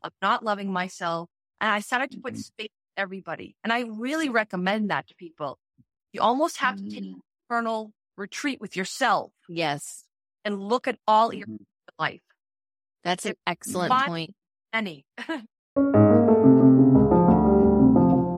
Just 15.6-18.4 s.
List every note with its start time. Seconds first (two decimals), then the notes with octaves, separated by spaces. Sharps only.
15.76 C#4
15.94 G#2
16.10 A#3
16.28 A3
16.43 C3
16.60 C3
16.78 C#3
16.95 C#2
17.11 F3
17.28 D2
17.45 G3
17.62 D2
17.79 C3
17.96 F3
18.13 F3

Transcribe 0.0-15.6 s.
I'm not loving myself. And I started to put Mhm. space everybody. And I really recommend that to people. You almost have to take an internal retreat with yourself Yes. and look at all your Mhm. life. That's an excellent Why- point. Any.